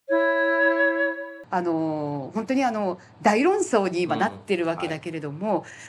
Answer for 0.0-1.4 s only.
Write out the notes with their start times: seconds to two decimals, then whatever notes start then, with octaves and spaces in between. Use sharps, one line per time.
0.09 E4 C#5